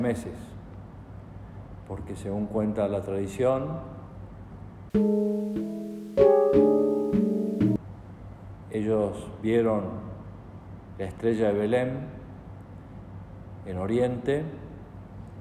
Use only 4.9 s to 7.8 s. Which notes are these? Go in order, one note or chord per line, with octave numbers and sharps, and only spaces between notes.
G#3 A4
E4
G4 G#4 C#5
A3 D4 D#4 G#4
G3 A3
A#2 G3 D#4 E4